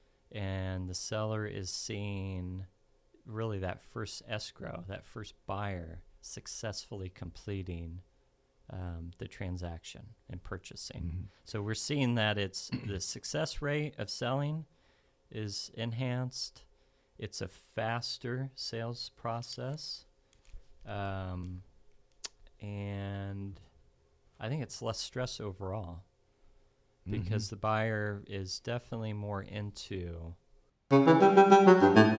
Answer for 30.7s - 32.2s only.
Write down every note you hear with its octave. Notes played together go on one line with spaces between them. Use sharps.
C#3
E3
G3
G3
G3
F#3
G2
A2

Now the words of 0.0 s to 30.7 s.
and the seller is seeing really that first escrow, that first buyer successfully completing um, the transaction and purchasing. So we're seeing that it's the success rate of selling is enhanced. It's a faster sales process, um, and I think it's less stress overall because the buyer is definitely more into,